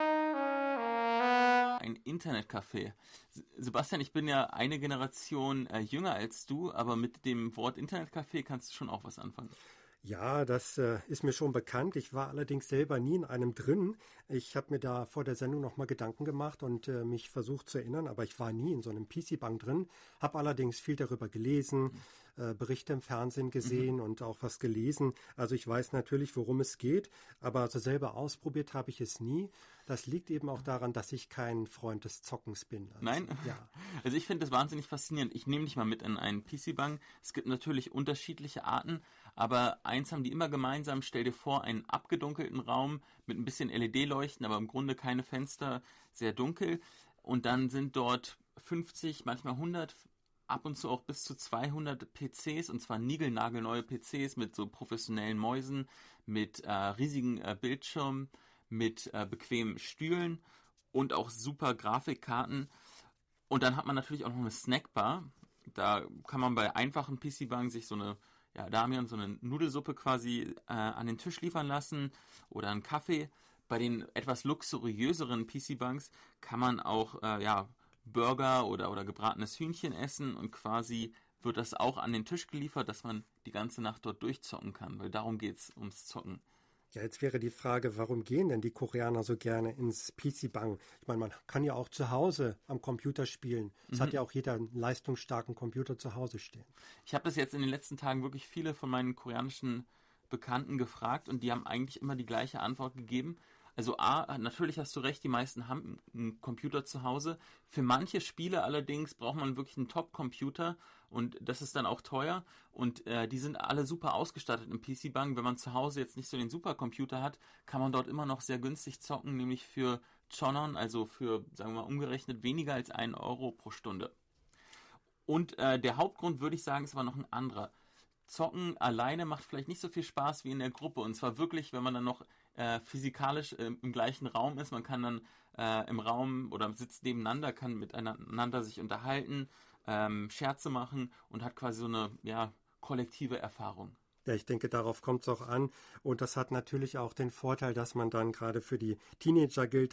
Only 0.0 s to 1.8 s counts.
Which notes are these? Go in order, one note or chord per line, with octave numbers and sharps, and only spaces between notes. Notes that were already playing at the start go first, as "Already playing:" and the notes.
Already playing: D#4
C#4
A#3
B3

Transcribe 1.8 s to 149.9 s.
ein Internetcafé. Sebastian, ich bin ja eine Generation äh, jünger als du, aber mit dem Wort Internetcafé kannst du schon auch was anfangen. Ja, das äh, ist mir schon bekannt. Ich war allerdings selber nie in einem drin. Ich habe mir da vor der Sendung nochmal Gedanken gemacht und äh, mich versucht zu erinnern, aber ich war nie in so einem PC-Bank drin, habe allerdings viel darüber gelesen, äh, Berichte im Fernsehen gesehen mhm. und auch was gelesen. Also ich weiß natürlich, worum es geht, aber so selber ausprobiert habe ich es nie. Das liegt eben auch daran, dass ich kein Freund des Zockens bin. Also, Nein? Ja. Also ich finde das wahnsinnig faszinierend. Ich nehme dich mal mit in einen PC-Bank. Es gibt natürlich unterschiedliche Arten, aber eins haben die immer gemeinsam. Stell dir vor, einen abgedunkelten Raum mit ein bisschen LED-Leuchten, aber im Grunde keine Fenster, sehr dunkel. Und dann sind dort 50, manchmal 100 ab und zu auch bis zu 200 PCs und zwar niegelnagelneue PCs mit so professionellen Mäusen, mit äh, riesigen äh, Bildschirmen, mit äh, bequemen Stühlen und auch super Grafikkarten. Und dann hat man natürlich auch noch eine Snackbar. Da kann man bei einfachen PC-Banken sich so eine, ja, Damian, so eine Nudelsuppe quasi äh, an den Tisch liefern lassen oder einen Kaffee. Bei den etwas luxuriöseren PC-Banks kann man auch, äh, ja, Burger oder, oder gebratenes Hühnchen essen und quasi wird das auch an den Tisch geliefert, dass man die ganze Nacht dort durchzocken kann, weil darum geht es ums Zocken. Ja, jetzt wäre die Frage, warum gehen denn die Koreaner so gerne ins PC-Bang? Ich meine, man kann ja auch zu Hause am Computer spielen. Es mhm. hat ja auch jeder einen leistungsstarken Computer zu Hause stehen. Ich habe das jetzt in den letzten Tagen wirklich viele von meinen koreanischen Bekannten gefragt und die haben eigentlich immer die gleiche Antwort gegeben. Also A, natürlich hast du recht, die meisten haben einen Computer zu Hause. Für manche Spiele allerdings braucht man wirklich einen Top-Computer und das ist dann auch teuer und äh, die sind alle super ausgestattet im PC-Bank. Wenn man zu Hause jetzt nicht so den Supercomputer hat, kann man dort immer noch sehr günstig zocken, nämlich für Chonon, also für, sagen wir mal, umgerechnet weniger als einen Euro pro Stunde. Und äh, der Hauptgrund, würde ich sagen, ist aber noch ein anderer. Zocken alleine macht vielleicht nicht so viel Spaß wie in der Gruppe. Und zwar wirklich, wenn man dann noch äh, physikalisch äh, im gleichen Raum ist. Man kann dann äh, im Raum oder sitzt nebeneinander, kann miteinander sich unterhalten, ähm, Scherze machen und hat quasi so eine ja, kollektive Erfahrung. Ja, ich denke, darauf kommt es auch an. Und das hat natürlich auch den Vorteil, dass man dann gerade für die Teenager gilt,